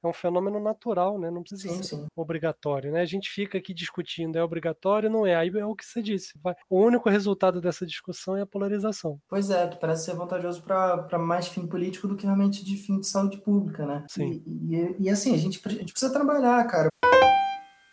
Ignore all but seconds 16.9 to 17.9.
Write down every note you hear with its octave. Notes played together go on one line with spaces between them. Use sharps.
B4
C5
G5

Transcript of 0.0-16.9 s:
É um fenômeno natural, né? Não precisa sim, ser sim. obrigatório, né? A gente fica aqui discutindo, é obrigatório, não é? Aí é o que você disse. Vai... O único resultado dessa discussão é a polarização. Pois é, que parece ser vantajoso para mais fim político do que realmente de fim de saúde pública, né? Sim. E, e, e assim, a gente, a gente, precisa trabalhar, cara.